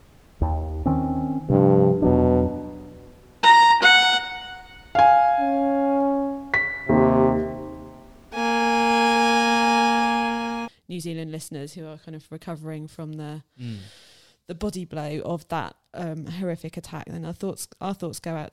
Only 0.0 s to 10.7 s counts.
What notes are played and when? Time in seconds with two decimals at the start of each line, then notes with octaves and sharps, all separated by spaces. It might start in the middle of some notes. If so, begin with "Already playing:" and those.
0.41 D#2
0.86 D#3 C4 C#4
1.50 G2 C3 F3
2.02 E2 B2 F#3 D4
3.43 A#5
3.82 F#5
4.95 F5 G#5
5.40 C#4
6.54 B6
6.89 D#2 C3
8.34 A#3 G#5